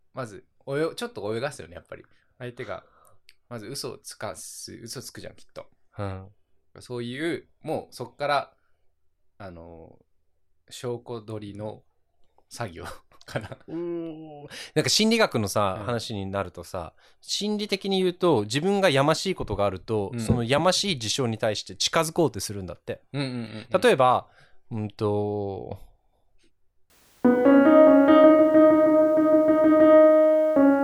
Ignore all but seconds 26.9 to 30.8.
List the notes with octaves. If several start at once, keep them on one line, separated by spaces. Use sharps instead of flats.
B3
C#4
D#4
C#4
D#4
D#4
D#4
D#4
D#4
D#4
D#4
D#4
D#4
D#4
D#4
D#4
C#4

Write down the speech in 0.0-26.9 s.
まず、およ、ちょっと泳がすよね、やっぱり。相手が、まず嘘をつかす、嘘つくじゃん、きっと。うん。そういう、もうそっから、あの、証拠取りの作業かな。なんか心理学のさ、うん話になるとさ、心理的に言うと、自分がやましいことがあると、うんそのやましい事象に対して近づこうってするんだって。うんうんうん。例えば、うんと、